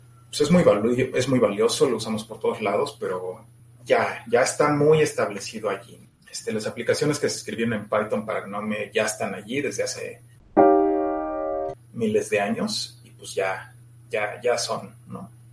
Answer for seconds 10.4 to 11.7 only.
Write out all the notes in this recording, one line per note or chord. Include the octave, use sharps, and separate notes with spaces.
D#4 G4 C#5 D#5 F5